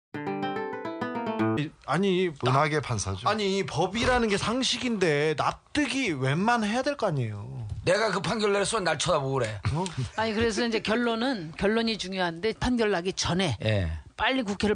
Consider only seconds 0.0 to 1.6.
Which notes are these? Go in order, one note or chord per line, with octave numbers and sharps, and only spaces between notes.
D3
G3
C4
A4
B4
E4
B3
A#3
A3
A2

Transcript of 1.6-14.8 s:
있- 아니 은하계 판사죠. 아니 법이라는 게 상식인데 납득이 웬만해야 될거 아니에요. 내가 그 판결 내렸으면 날 쳐다보고 그래. 아니 그래서 이제 결론은 결론이 중요한데 판결 나기 전에 예. 빨리 국회를